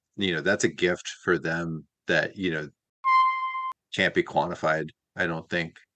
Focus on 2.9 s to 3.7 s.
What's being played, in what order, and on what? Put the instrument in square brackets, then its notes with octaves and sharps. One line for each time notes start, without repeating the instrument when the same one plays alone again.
[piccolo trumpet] C6